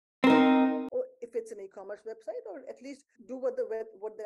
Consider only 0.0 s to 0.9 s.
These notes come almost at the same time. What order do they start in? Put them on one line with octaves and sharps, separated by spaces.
C4 A#4 D#4